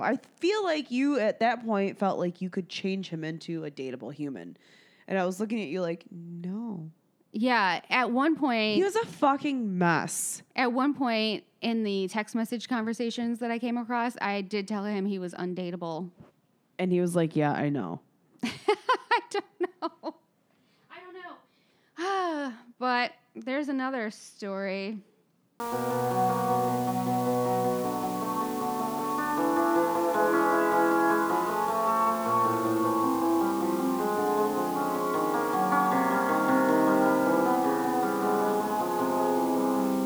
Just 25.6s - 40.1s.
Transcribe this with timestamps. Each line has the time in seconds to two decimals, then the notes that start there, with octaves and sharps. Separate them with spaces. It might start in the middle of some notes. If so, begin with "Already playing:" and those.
Already playing: A#3
25.72 B2
25.90 B2
26.11 F#3
26.29 A#3
26.49 B2
26.68 B2
26.87 F#3
27.06 B2
27.26 B2
27.45 F#3
27.64 B2
27.84 D3
28.02 F#3
28.21 A3
28.40 A3
28.60 D3
28.79 A3
28.99 A3
29.18 D4
29.37 E3
29.56 E3
29.75 E3
29.95 E3
30.14 G#3
30.33 C#4
30.52 E4
30.72 E3
30.91 E4
31.10 G#3
31.29 F3
31.48 A3
31.68 A3
31.87 A3
32.07 A3
32.26 A#2
32.45 A2
32.65 A2
32.83 E3
33.03 C4
33.22 E3
33.41 G3
33.60 F3
33.79 C4
33.99 G#3
34.17 D3
34.37 G#3
34.57 F3
34.76 C#4
34.95 C#4
35.14 D#3
35.34 A#3
35.53 F#3
35.72 C#4
35.92 C3
36.10 G3
36.29 D#3
36.48 C3
36.69 D#3
36.87 G3
37.06 G3
37.26 E3
37.45 B3
37.64 C#3
37.84 B3
38.03 G3
38.22 G#3
38.41 G#3
38.60 G#3
38.80 F3
38.99 C3
39.18 G#3
39.37 E3
39.56 G3
39.76 G3